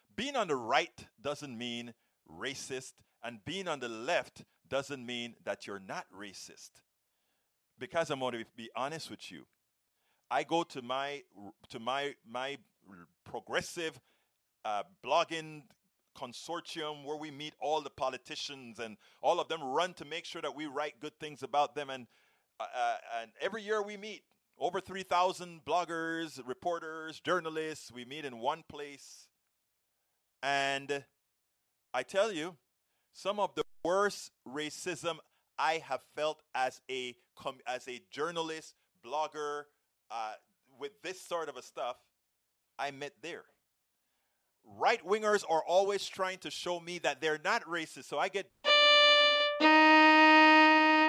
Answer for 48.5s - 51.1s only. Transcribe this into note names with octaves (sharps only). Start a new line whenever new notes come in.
D5
D#4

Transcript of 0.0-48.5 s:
being on the right doesn't mean racist, and being on the left doesn't mean that you're not racist. Because I'm going to be honest with you, I go to my to my my progressive uh, blogging consortium where we meet all the politicians and all of them run to make sure that we write good things about them. And, uh, uh and every year we meet over 3,000 bloggers, reporters, journalists. We meet in one place. And I tell you, some of the worst racism I have felt as a, as a journalist, blogger, uh, with this sort of a stuff, I met there right wingers are always trying to show me that they're not racist, so I get